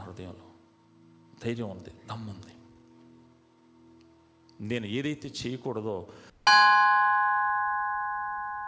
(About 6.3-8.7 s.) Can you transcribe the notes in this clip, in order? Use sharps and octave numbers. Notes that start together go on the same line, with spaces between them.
G#5 C6 F#6 G#6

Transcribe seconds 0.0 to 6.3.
హృదయంలో. ధైర్యం ఉంది దమ్ముంది నేను ఏదైతే చేయకూడదో